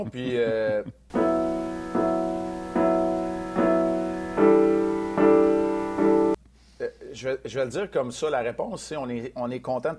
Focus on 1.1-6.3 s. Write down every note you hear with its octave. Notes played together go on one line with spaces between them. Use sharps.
F#3 B3 E4
F#3 B3 E4
F#3 B3 E4
F#3 B3 E4
E3 G3 D4 A4
E3 G3 D4 A4
E3 G3 D4 A4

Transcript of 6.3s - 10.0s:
je vais, le dire comme ça la réponse, c'est on est, on est content de